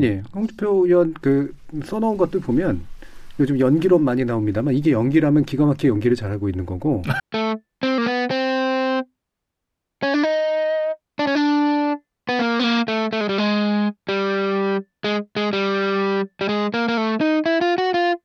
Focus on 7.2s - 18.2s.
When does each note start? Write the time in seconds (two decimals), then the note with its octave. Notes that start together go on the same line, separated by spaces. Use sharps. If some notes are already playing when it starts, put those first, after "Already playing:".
7.34 A3
7.83 C4
7.98 A#3
8.06 B3
8.31 C4
10.03 C#4
10.14 D4
10.23 D#4
11.19 D4
11.27 C#4
11.35 D4
12.29 B3
12.39 A#3
12.59 B3
12.64 A#3
12.88 A3
13.13 A3
13.21 G#3
13.29 G3
13.38 G#3
14.09 G3
15.04 G#3
15.36 G#3
15.53 G3
16.41 G3
16.49 G#3
16.74 A#3
16.88 A#3
16.97 A3
17.21 D#4
17.46 E4
17.61 F4
17.78 F#4
17.94 F4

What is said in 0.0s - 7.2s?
예. 홍준표 의원 그 써놓은 것들 보면 요즘 연기론 많이 나옵니다만 이게 연기라면 기가 막히게 연기를 잘하고 있는 거고